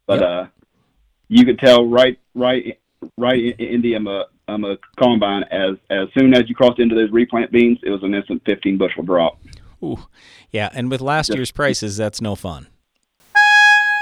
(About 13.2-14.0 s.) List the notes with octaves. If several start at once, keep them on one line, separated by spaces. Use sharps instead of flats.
G#5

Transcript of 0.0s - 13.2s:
But yep. Uh, you could tell right right right in the um, uh, um, uh, combine as as soon as you crossed into those replant beans, it was an instant 15 bushel drop. Ooh, yeah. And with last year's prices, that's no fun.